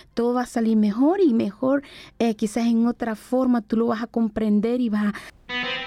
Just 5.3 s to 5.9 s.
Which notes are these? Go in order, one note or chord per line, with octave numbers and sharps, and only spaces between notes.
B3
C4